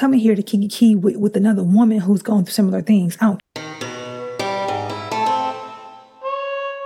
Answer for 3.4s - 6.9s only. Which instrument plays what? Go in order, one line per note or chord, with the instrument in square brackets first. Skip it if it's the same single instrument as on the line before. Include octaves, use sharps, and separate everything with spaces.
[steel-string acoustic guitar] D#3
B2
G3
G#2
E4
A3
C4
[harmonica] C#5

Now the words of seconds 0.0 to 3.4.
come in here to key key with, with another woman who's going through similar things. I don't